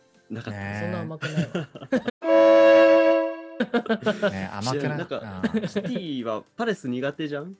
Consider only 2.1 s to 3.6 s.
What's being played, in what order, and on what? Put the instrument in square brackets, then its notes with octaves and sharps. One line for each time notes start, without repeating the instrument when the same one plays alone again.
[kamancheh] E4 C#5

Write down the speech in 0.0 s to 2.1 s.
なかった。ねあ、そんな甘くない